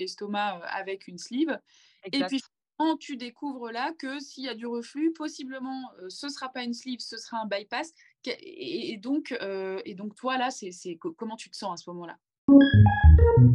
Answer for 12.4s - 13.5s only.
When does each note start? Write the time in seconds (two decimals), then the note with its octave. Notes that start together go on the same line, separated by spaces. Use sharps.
12.48 C#4
12.61 G#6
12.74 G#2
12.86 G#5
13.03 D#2
13.18 A#4
13.37 B2